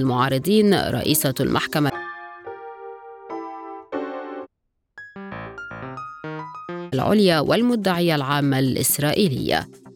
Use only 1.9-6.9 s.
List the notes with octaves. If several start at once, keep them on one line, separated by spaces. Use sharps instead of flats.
F4 G#5 D6 G6 A6
G4 A#4
E4 G4 A4 B5
C#4 D4 F#4 G4 A4 C5
G#6
G3
A1
G4
F6
A1
C3
D#6
D#3
B5
D#6
F3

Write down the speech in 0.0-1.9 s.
المعارضين رئيسة المحكمة